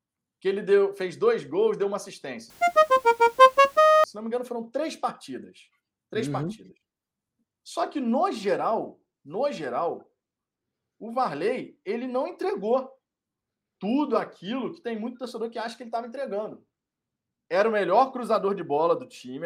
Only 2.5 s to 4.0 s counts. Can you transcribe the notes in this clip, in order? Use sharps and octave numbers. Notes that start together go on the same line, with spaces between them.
F5
D#5
C5
A#4
A#4
C5
C#5
D#5